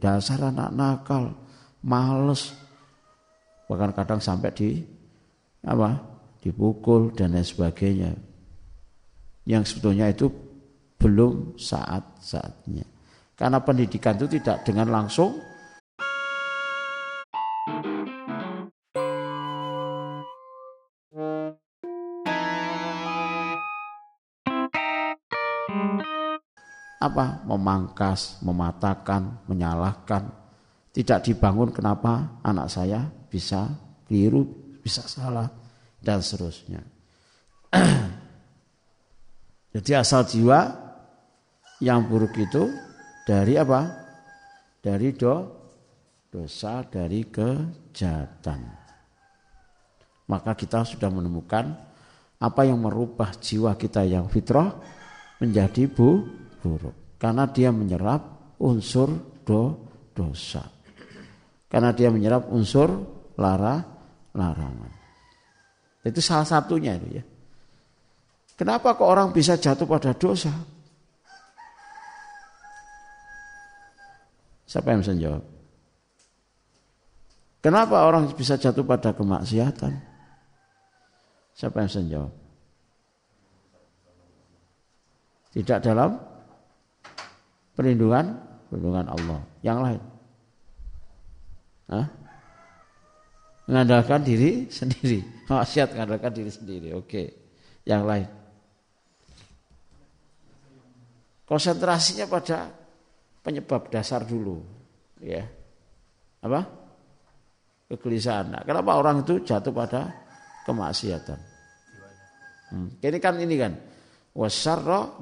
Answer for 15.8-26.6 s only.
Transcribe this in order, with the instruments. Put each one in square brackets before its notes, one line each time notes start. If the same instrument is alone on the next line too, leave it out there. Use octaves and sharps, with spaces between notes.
[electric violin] C#5 F6
[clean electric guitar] A5 B5
D2 A#2 D#3 A3 A4
G#3 B3 D#4 F4 G4 A#4
C4 C5
A2 C#3 B3 E4
F#3 G#3 F4 C#5
[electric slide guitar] D3 [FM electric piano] C5 C6 D6 [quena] B5
[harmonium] D#3
[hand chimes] F4
[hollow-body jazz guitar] F2 D#4 [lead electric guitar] E3 [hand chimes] A5 A#5 G#6
[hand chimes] G#5 [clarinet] D#6
[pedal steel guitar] C4 E4
D#4 E5 G5 A#5
A#4 D5
G3 G#3
D#4 D#5